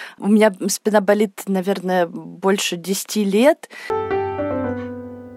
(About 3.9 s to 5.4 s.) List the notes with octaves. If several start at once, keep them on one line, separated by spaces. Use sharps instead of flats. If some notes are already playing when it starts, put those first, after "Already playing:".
Already playing: G4 A4
G4
D4
C4
B3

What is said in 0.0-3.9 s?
У меня спина болит, наверное, больше 10 лет,